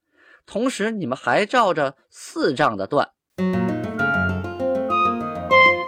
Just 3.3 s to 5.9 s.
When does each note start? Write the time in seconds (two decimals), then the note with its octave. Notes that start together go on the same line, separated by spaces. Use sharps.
3.38 F#3
3.53 A#2
3.68 D#4
3.84 A3
3.99 C#3 F6
4.14 F#2
4.29 A4
4.44 F4
4.60 C4
4.75 A3
4.90 F4 D#6
5.05 A#3
5.20 D#3
5.35 F2
5.51 C5 C6
5.66 F4